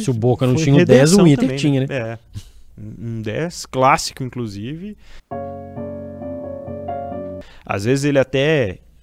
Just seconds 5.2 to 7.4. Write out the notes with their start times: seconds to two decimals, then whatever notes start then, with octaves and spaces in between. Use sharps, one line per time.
5.31 F#1 C#5 F5
5.76 F#1 D5
6.21 F2 D5
6.44 C#5
6.67 F#1 D5
6.88 C#5 F5
7.11 F#2 D5